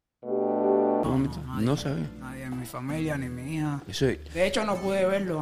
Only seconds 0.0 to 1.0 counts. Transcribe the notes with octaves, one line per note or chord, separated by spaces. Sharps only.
B2 A3 D4 G4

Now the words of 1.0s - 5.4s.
momento? no, sabía. Nadie en mi familia, ni mi hija. Eso es- De hecho, no pude verlo